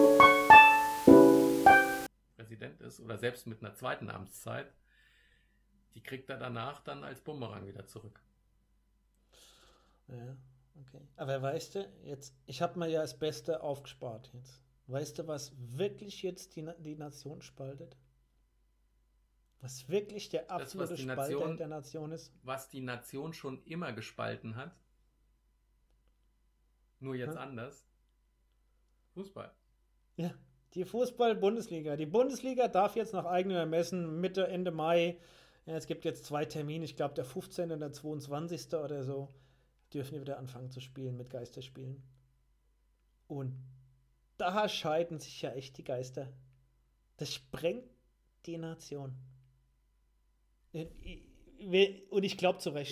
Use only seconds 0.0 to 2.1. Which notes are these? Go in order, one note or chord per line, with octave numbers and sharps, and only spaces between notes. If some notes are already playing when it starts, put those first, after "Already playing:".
Already playing: D4 A4 C#5
C#6
A5
C#4 E4 G4 B4
G5